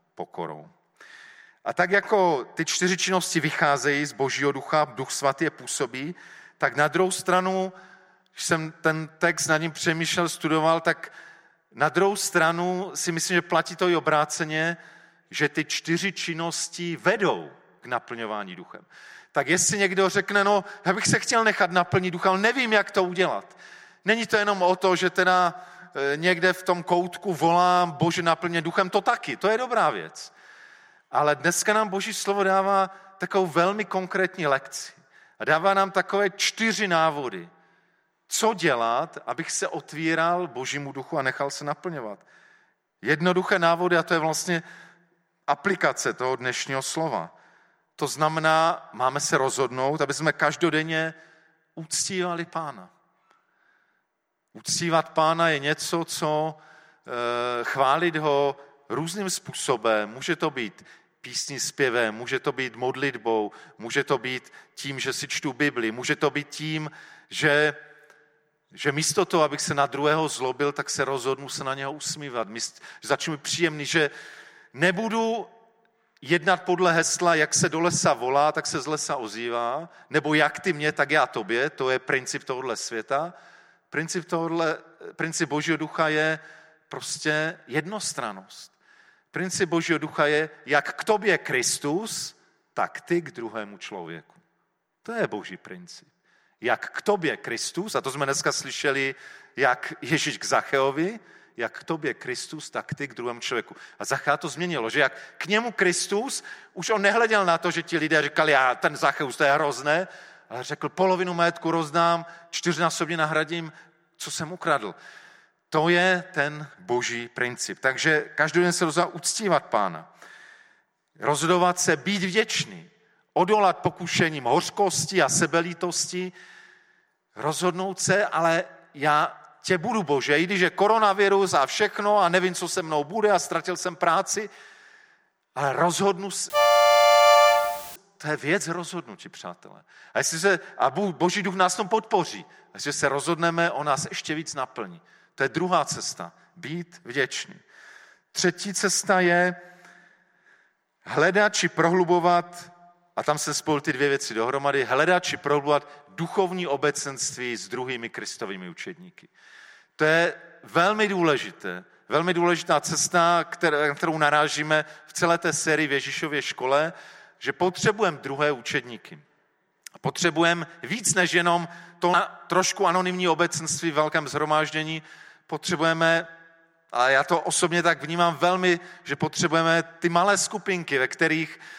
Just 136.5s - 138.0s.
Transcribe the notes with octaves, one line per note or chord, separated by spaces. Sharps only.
D5 F5 A5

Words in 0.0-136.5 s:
pokorou. A tak jako ty čtyři činnosti vycházejí z božího ducha, duch svatý je působí, tak na druhou stranu, když jsem ten text nad ním přemýšlel, studoval, tak na druhou stranu si myslím, že platí to i obráceně, že ty čtyři činnosti vedou k naplňování duchem. Tak jestli někdo řekne, no, já bych se chtěl nechat naplnit duchem, ale nevím, jak to udělat. Není to jenom o to, že teda e, někde v tom koutku volám, bože, naplně duchem, to taky, to je dobrá věc. Ale dneska nám Boží slovo dává takovou velmi konkrétní lekci. A dává nám takové čtyři návody, co dělat, abych se otvíral Božímu duchu a nechal se naplňovat. Jednoduché návody a to je vlastně aplikace toho dnešního slova. To znamená, máme se rozhodnout, aby jsme každodenně uctívali pána. Uctívat pána je něco, co e, chválit ho různým způsobem. Může to být písní zpěvem, může to být modlitbou, může to být tím, že si čtu Bibli, může to být tím, že, že místo toho, abych se na druhého zlobil, tak se rozhodnu se na něho usmívat, míst, začnu příjemný, že nebudu jednat podle hesla, jak se do lesa volá, tak se z lesa ozývá, nebo jak ty mě, tak já tobě, to je princip tohohle světa. Princip, tohohle, princip Božího ducha je prostě jednostranost. Princip Božího ducha je, jak k tobě Kristus, tak ty k druhému člověku. To je boží princip. Jak k tobě Kristus, a to jsme dneska slyšeli, jak Ježíš k Zacheovi, jak k tobě Kristus, tak ty k druhému člověku. A Zachá to změnilo, že jak k němu Kristus, už on nehleděl na to, že ti lidé říkali, já ten Zacheus, to je hrozné, ale řekl, polovinu majetku rozdám, čtyřnásobně nahradím, co jsem ukradl. To je ten boží princip. Takže každý den se rozhodá uctívat pána. Rozhodovat se být vděčný. Odolat pokušením hořkosti a sebelítosti. Rozhodnout se, ale já tě budu Bože, i když je koronavirus a všechno a nevím, co se mnou bude a ztratil jsem práci, ale rozhodnu,